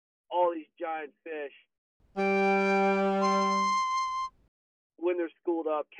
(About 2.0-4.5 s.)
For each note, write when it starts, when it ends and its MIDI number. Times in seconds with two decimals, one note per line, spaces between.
2.17 3.76 55
2.17 3.01 79
3.21 4.25 84